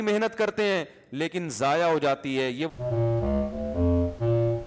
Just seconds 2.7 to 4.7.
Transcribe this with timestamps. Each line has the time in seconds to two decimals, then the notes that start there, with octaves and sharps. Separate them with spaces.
2.79 B2
2.91 A#2
3.21 C#2
3.52 D2
3.74 F2
4.21 A#2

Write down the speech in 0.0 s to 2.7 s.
محنت کرتے ہیں لیکن ضائع ہو جاتی ہے یہ